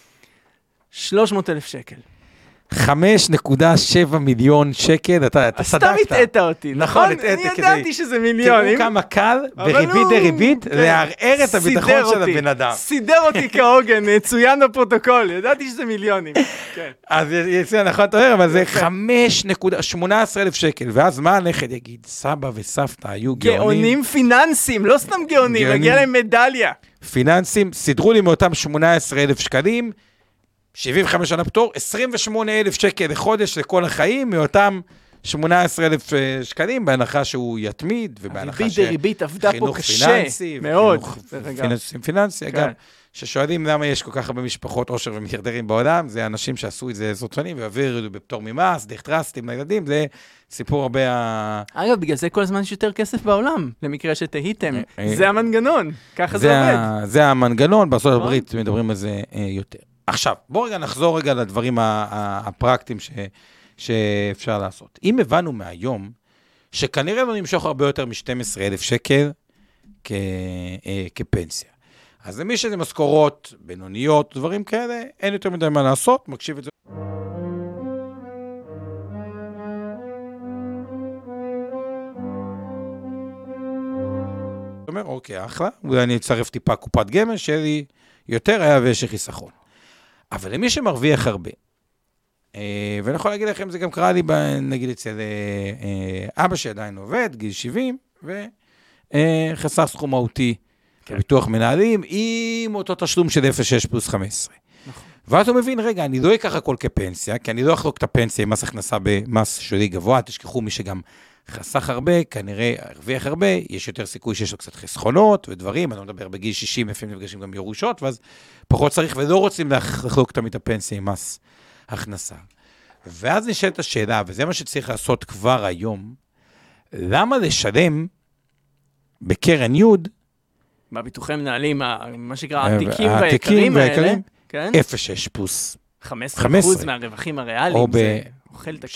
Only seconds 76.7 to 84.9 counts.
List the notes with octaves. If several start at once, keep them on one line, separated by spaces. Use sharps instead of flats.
G2 D#3
F3
C4
B3
G2 D#3
G#3
G#3
B3
G2 B3
C4
B3
C4
G2 B3
C4
C4
C4
G2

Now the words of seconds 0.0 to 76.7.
300,000 שקל. 5.7 מיליון שקל, אתה אתה סתם צדקת. הטעית אותי, נכון, נכון? הטעית אני ידעתי שזה תראו מיליונים. כמה קל בריבית דריבית כן. לערער את הביטחון של הבן אדם. סידר אותי כהוגן, צוין בפרוטוקול, ידעתי שזה מיליונים. כן. אז יצא נכון, אתה אומר, אבל זה 5.18 שקל, ואז מה הנכד יגיד? סבא וסבתא היו גאונים. גאונים פיננסיים, לא סתם גאונים. מגיע להם מדליה. פיננסים, סידרו לי מאותם 18,000 שקלים, 75 שנה פטור, 28,000 שקל לחודש לכל החיים, מאותם 18,000 אה, שקלים, בהנחה שהוא יתמיד, ובהנחה ריבית דריבית עבדה פה חינוך קשה, פיננסי, מאוד. אגב. פיננסי, פיננסי, כן. אגב, ששואלים למה יש כל כך הרבה משפחות עושר ומיליארדרים בעולם, זה אנשים שעשו את זה עשרות שנים והעבירו בפטור ממס, דרך טרסטים לילדים, זה סיפור הרבה ה... אגב, בגלל זה כל הזמן יש יותר כסף בעולם, למקרה שתהיתם. אה, אה. זה המנגנון, ככה זה עובד. זה המנגנון, בארצות נכון. הברית מדברים על זה יותר. עכשיו, בואו רגע נחזור רגע לדברים הפרקטיים ש, שאפשר לעשות. אם הבנו מהיום, שכנראה לא נמשוך הרבה יותר מ-12,000 שקל כ, אה, כפנסיה. אז למי שזה משכורות בינוניות, דברים כאלה, אין יותר מדי מה לעשות, מקשיב את זה,